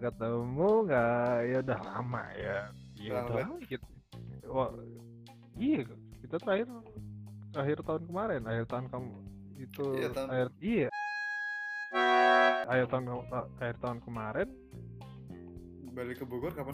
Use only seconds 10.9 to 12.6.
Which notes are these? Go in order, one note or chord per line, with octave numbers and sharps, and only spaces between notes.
G#5
B3 F#4 C#5 E5 G5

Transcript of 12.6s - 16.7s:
akhir tahun akhir tahun kemarin. Balik ke Bogor kapan